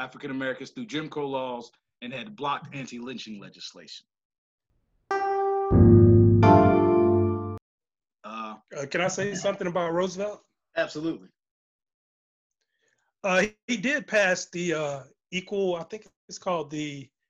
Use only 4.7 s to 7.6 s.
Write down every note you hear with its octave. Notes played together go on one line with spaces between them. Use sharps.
G4
G#1 F2 A#2
G2 A3 F4 A4 D6